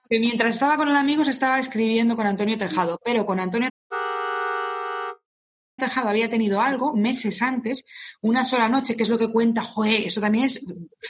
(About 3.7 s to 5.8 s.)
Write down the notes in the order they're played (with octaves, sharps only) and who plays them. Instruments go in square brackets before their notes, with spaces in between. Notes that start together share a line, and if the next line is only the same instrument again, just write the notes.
[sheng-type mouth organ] G4 G#4 A#4 F#5 E6 F#6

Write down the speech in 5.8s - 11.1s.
Tejado había tenido algo meses antes, una sola noche, que es lo que cuenta, joder, eso también es...